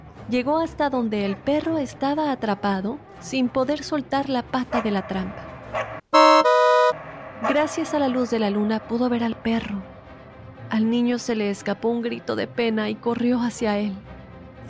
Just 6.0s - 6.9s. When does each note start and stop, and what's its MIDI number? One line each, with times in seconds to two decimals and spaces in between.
6.14 6.40 63
6.14 6.40 73
6.14 6.40 84
6.14 6.40 88
6.44 6.90 71
6.44 6.90 75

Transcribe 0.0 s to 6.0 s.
llegó hasta donde el perro estaba atrapado sin poder soltar la pata de la trampa.